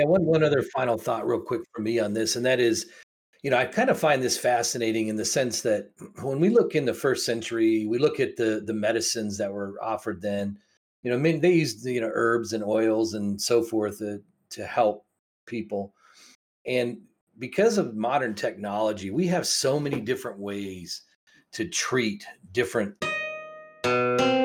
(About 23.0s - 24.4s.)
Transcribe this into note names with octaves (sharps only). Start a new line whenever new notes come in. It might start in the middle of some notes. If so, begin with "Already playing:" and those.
D#5
B2
C4